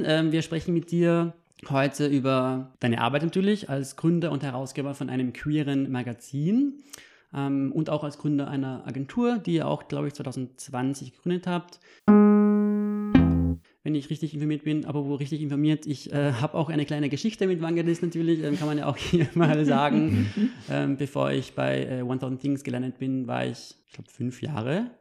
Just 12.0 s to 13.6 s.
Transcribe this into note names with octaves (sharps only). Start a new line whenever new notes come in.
G#3
E2 E3 C4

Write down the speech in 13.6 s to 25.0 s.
wenn ich richtig informiert bin. Aber wo richtig informiert, ich äh, habe auch eine kleine Geschichte mit Vangelis natürlich, ähm, kann man ja auch hier mal sagen. ähm, bevor ich bei äh, 1000 Things gelandet bin, war ich, ich glaube, fünf Jahre